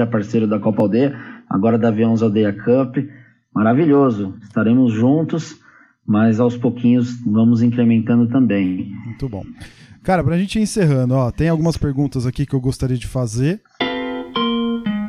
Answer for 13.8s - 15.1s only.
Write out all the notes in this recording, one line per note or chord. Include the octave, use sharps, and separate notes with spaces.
C4 F4 G4 A4 B4 F5
A#3 A#4 C6
G#3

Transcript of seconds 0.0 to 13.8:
parceiro da Copa Aldeia, agora da V11 Aldeia Cup. Maravilhoso, estaremos juntos, mas aos pouquinhos vamos incrementando também. Muito bom. Cara, pra gente ir encerrando, ó, tem algumas perguntas aqui que eu gostaria de fazer.